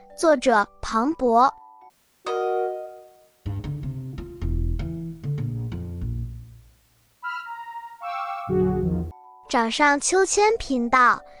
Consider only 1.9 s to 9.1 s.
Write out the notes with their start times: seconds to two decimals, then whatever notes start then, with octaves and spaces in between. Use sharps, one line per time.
2.26 F#4 A#4 D#5
3.46 G2
3.64 D3
3.83 C3
4.18 F4
4.41 E1
4.79 E3
5.23 D3
5.38 A#1
5.72 F2
6.01 A#1
7.22 B5 E6 F6
7.45 A#5
8.01 F5 G5 C#6 D6 E6
8.47 A#1 F#2 D3 F#3 F#4 G#4
8.81 E2 D#3 F3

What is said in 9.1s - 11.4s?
掌上秋千频道，